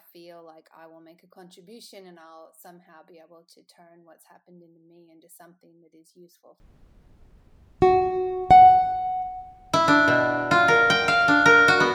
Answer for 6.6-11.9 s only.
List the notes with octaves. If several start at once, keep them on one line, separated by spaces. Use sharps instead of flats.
F#4
F#5
E4
D4
B2
F4
A#4
G5
F5
D4
A#4
F#4
B3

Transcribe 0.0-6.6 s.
feel like i will make a contribution and i'll somehow be able to turn what's happened into me into something that is useful